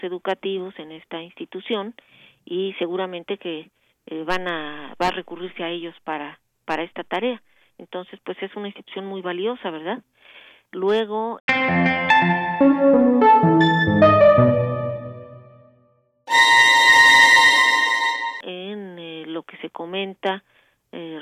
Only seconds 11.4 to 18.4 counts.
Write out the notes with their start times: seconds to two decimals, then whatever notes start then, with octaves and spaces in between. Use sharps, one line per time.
11.49 C4
11.68 F2
11.86 C4
12.10 A5
12.22 F3
12.60 C#4
12.93 B3
13.21 A4
13.43 E3
13.60 A6
13.87 G#2
14.02 D#5
14.21 D5
14.38 B2
16.30 A#5 C6 A#6 B6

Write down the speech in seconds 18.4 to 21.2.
en eh, lo que se comenta eh,